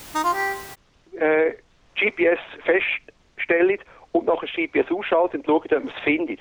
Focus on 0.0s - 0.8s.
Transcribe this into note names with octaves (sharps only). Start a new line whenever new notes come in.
D#4
F4
G4